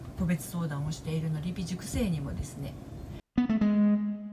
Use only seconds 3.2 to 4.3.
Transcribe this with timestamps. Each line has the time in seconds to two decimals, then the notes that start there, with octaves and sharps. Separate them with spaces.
3.38 B3
3.49 A3
3.61 G#3